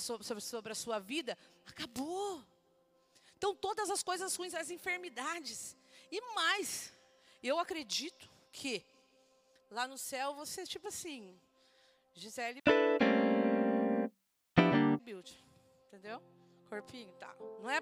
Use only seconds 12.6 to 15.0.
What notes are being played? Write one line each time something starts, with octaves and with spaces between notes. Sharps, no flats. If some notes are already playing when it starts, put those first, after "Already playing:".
D4 E4 A4 B4
G3 A3 A#3 C4 C#4
F3 B3 D4 E4 G4
D3 G3 A#3 C4 D4